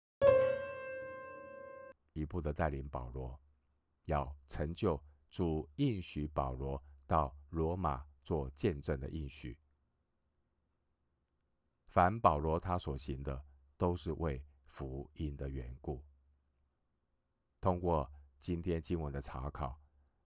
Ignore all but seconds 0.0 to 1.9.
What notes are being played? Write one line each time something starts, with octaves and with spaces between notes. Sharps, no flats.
C#5
C5